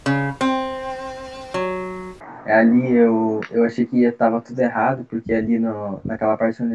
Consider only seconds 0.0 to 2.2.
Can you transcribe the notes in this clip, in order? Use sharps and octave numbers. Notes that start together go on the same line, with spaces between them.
C#3
C4
F#3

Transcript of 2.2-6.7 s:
ali eu, eu achei que ia, tava tudo errado, porque ali no, naquela parte onde